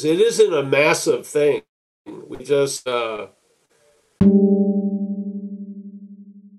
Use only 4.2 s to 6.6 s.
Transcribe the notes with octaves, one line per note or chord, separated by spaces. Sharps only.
G3 G#3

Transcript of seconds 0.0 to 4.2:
It isn't a massive thing. We just uh,